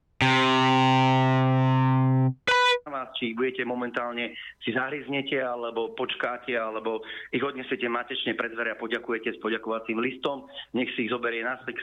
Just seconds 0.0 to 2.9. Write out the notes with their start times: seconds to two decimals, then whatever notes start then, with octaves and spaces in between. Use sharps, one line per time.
0.22 C3
2.48 B4 B5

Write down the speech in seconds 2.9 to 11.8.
vás, či ich budete momentálne si zahryznete, alebo počkáte, alebo ich odnesete matečne pred dvere a poďakujete s poďakovacím listom. Nech si ich zoberie naspäť